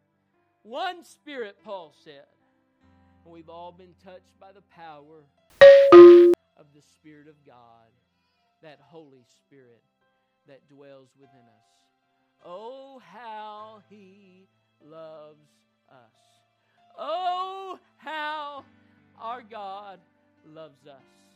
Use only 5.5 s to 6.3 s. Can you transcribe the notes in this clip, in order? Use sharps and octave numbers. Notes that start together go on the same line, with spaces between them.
C#5
F4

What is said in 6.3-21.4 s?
of the Spirit of God, that Holy Spirit that dwells within us. Oh, how He loves us. Oh, how our God loves us